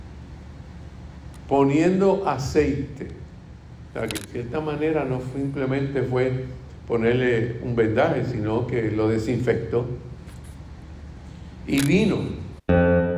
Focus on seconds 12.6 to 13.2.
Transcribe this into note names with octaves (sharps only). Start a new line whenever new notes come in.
F2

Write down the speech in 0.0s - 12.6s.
Poniendo aceite. O sea, que de cierta manera no simplemente fue ponerle un vendaje, sino que lo desinfectó. Y vino